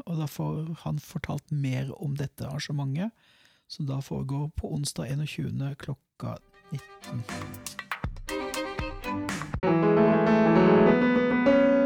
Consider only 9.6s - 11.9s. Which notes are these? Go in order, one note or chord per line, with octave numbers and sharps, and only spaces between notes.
F#3
E3
G#3
A3
G#3
A3
A3
E3
F#3
G#3
A3
B3
B3
B3
B3
C#4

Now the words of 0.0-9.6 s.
og da får han fortalt mer om dette arrangementet, som da foregår på onsdag 21. klokka 19.